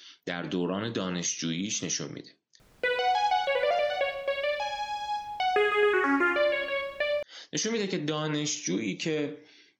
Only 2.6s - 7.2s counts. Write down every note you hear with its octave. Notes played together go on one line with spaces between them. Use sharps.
B4
F#5
G#5
F#5
C#5
B4
D5
F5
D5
F#5
C#5
C#5
D5
G#5
F#5
G#4
G#4
G#4
F#4
C#4
F4
D5
C#5
C#5
D5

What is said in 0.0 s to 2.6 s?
در دوران دانشجوییش نشون میده.